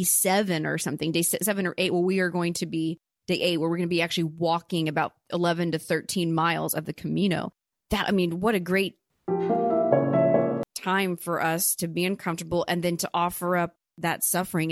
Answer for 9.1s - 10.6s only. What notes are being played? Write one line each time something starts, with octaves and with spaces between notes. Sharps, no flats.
F3 G4
A#3 F5
E4 E5
C#3 C#5
F3 E5
A#3 C#5